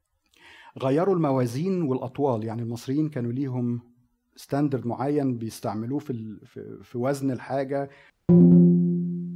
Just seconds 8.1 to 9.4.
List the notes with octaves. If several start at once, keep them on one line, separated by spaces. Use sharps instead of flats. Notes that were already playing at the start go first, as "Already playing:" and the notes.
F3
C4
F3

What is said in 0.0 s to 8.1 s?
غيروا الموازين والأطوال. يعني المصريين كانوا ليهم ستاندرد معين بيستعملوه في في وزن الحاجة